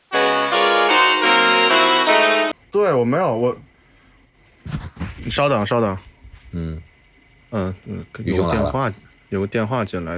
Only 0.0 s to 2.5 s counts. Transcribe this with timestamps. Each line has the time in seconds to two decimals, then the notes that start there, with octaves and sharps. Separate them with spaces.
0.13 C#3 G#3 B3 C#4 F#4
0.52 G#3 F4 A#4 C#5 D5
0.89 D#4 F#4 C5
1.22 F#3 A#3 C4 A#4
1.69 F3 C4 E4 F#4
2.06 G#3 A3 D#4